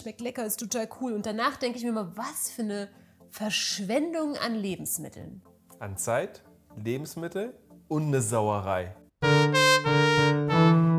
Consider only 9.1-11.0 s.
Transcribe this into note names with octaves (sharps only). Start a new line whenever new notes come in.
D3 A#4
C5
D3 A#4
D3
E3 A4